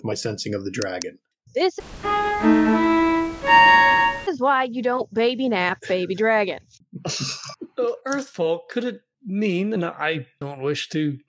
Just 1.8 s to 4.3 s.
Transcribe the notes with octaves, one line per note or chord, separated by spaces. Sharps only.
G#4
A3 D#4
E4
C#5 A#5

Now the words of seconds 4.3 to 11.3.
is why you don't baby nap baby dragon. Uh, Earthfall, could it mean, and I don't wish to